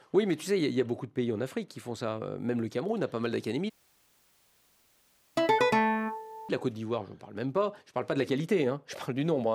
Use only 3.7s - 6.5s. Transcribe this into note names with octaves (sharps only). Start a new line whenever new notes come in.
E4
A4
B4
A3